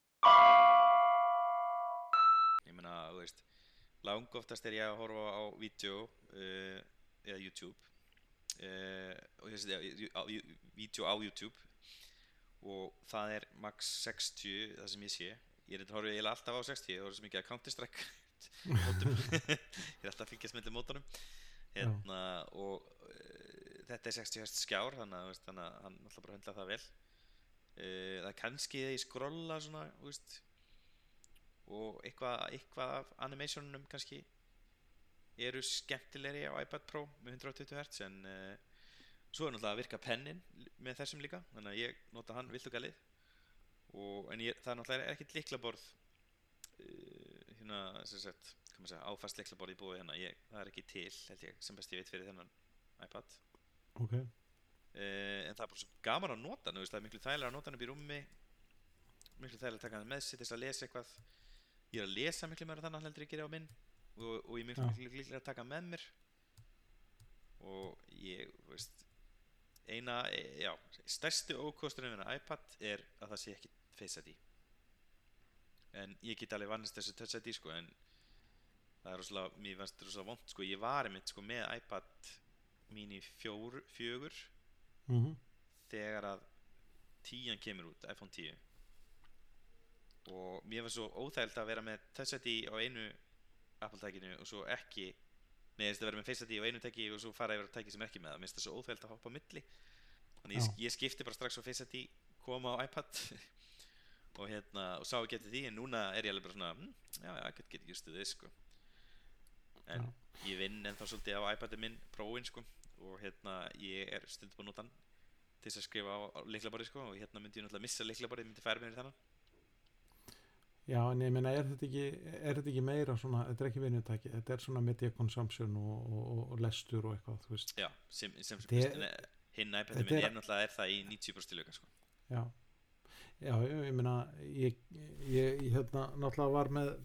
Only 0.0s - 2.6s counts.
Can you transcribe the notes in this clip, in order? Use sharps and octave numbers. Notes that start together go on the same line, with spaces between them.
E5 F5 B5 C#6 D6
E6